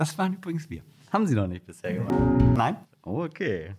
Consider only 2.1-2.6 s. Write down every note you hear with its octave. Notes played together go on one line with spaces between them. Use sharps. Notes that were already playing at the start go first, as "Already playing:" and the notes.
Already playing: E2 C#3 F#3
B2
A2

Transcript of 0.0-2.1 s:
Das waren übrigens wir. Haben Sie noch nicht bisher gemacht?